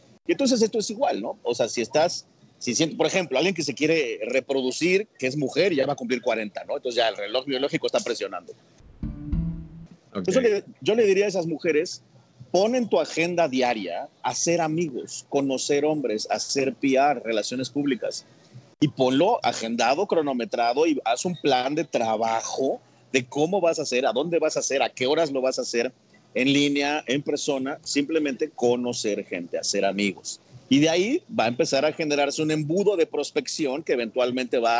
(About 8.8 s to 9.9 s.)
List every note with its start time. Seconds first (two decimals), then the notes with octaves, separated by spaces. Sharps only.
9.03 D3
9.32 E3